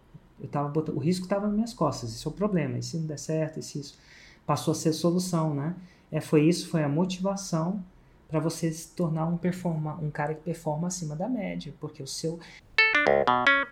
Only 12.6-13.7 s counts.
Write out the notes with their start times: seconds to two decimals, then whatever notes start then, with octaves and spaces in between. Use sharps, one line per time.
12.78 A4
12.95 D4
13.07 C#2
13.27 B2
13.47 C#4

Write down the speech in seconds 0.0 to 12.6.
eu tava botando, o risco estava nas minhas costas, isso é o problema. E se não der certo, e se isso passou a ser solução, né? É, foi isso, foi a motivação para você se tornar um performa, um cara que performa acima da média, porque o seu,